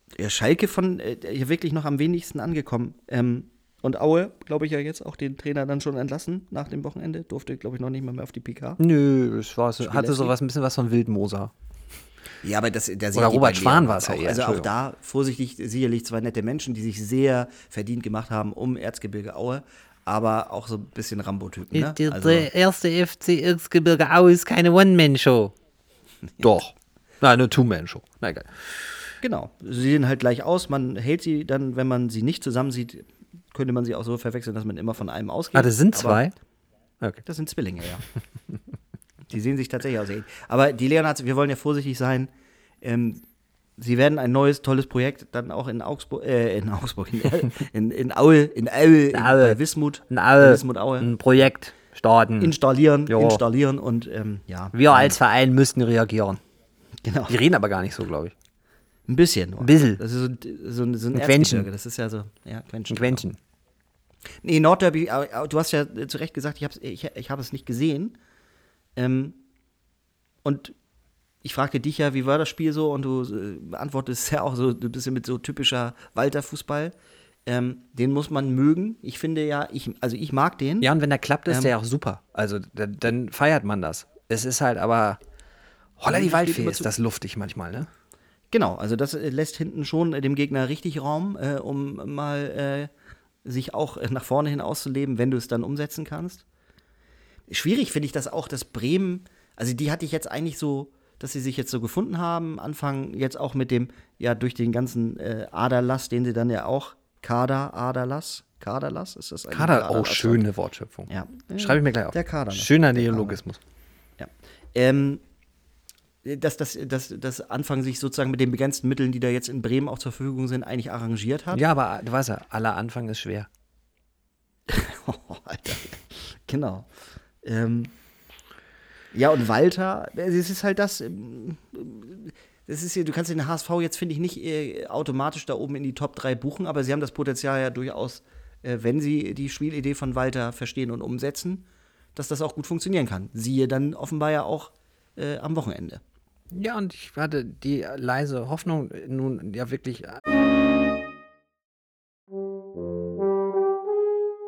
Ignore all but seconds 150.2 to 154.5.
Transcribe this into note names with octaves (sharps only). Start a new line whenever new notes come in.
D2 C#4 D#5
G3
F2
G3
G4
G#4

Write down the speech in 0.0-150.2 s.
Ja, Schalke von äh, hier wirklich noch am wenigsten angekommen. Ähm, und Aue, glaube ich, ja jetzt auch den Trainer dann schon entlassen nach dem Wochenende. Durfte, glaube ich, noch nicht mal mehr auf die PK. Nö, es war, hatte sowas, ein bisschen was von Wildmoser. Ja, aber das, da Oder Robert Schwan war es ja eher. Also auch da vorsichtig, sicherlich zwei nette Menschen, die sich sehr verdient gemacht haben um Erzgebirge Aue, aber auch so ein bisschen Rambo-Typen. Ne? Der, also, der erste FC Erzgebirge Aue ist keine One-Man-Show. Doch. Nein, eine Two-Man-Show. Na egal. Genau. Sie sehen halt gleich aus. Man hält sie dann, wenn man sie nicht zusammen sieht, könnte man sie auch so verwechseln, dass man immer von einem ausgeht. Ah, das sind zwei? Okay. Das sind Zwillinge, ja. Die sehen sich tatsächlich aus. Aber die Leonards, wir wollen ja vorsichtig sein. Ähm, sie werden ein neues, tolles Projekt dann auch in Augsburg, äh, in Augsburg, in, in, in Aue, in Aue, in Aue. bei Wismut, in Aue, Wismut, Aue. ein Projekt starten. Installieren, jo. installieren und ähm, ja. Wir als Verein müssten reagieren. Genau. Die reden aber gar nicht so, glaube ich. Ein bisschen nur. Ein bisschen. Das ist so, so, so ein, ein Quäntchen. Das ist ja so, ja, Quäntchen. Ein Quäntchen. Nee, Nordderby, du hast ja zu Recht gesagt, ich habe ich, ich hab es nicht gesehen. Ähm, und ich fragte dich ja, wie war das Spiel so? Und du äh, antwortest ja auch so ein bisschen mit so typischer Walter-Fußball. Ähm, den muss man mögen. Ich finde ja, ich, also ich mag den. Ja, und wenn der klappt, ist ähm, der ja auch super. Also dann, dann, feiert man das. Es ist halt aber, holla die Waldfee ist das luftig manchmal, ne? Genau, also das äh, lässt hinten schon dem Gegner richtig Raum, äh, um mal äh, sich auch nach vorne hin auszuleben, wenn du es dann umsetzen kannst. Schwierig finde ich das auch, dass Bremen, also die hatte ich jetzt eigentlich so, dass sie sich jetzt so gefunden haben. Anfang jetzt auch mit dem, ja, durch den ganzen äh, Aderlass, den sie dann ja auch, Kader, Aderlass, Kaderlass, ist das eigentlich? Kader, oh, schöne Wortschöpfung. Ja. Schreibe ich mir gleich auf. Der Kader. Schöner Neologismus. Ja. Ähm, dass das, das, das Anfang sich sozusagen mit den begrenzten Mitteln, die da jetzt in Bremen auch zur Verfügung sind, eigentlich arrangiert hat. Ja, aber du weißt ja, aller Anfang ist schwer. oh, Alter. Genau. Ähm, ja, und Walter, es ist halt das. Ähm, das ist hier, du kannst den HSV jetzt, finde ich, nicht äh, automatisch da oben in die Top 3 buchen, aber sie haben das Potenzial ja durchaus, äh, wenn sie die Spielidee von Walter verstehen und umsetzen, dass das auch gut funktionieren kann. Siehe dann offenbar ja auch äh, am Wochenende. Ja, und ich hatte die leise Hoffnung, nun ja wirklich